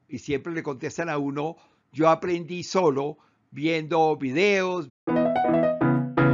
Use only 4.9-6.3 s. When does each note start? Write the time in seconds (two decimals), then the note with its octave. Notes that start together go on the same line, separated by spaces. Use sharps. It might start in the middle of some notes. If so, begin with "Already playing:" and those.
5.07 E3 B3
5.16 D#5
5.25 E5
5.36 F#5
5.44 B3 D#5
5.48 E3
5.54 E5
5.63 D#5
5.81 C#3 E3 B3
6.17 C#3 E3 B3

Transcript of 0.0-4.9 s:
y siempre le contestan a uno, yo aprendí solo viendo videos,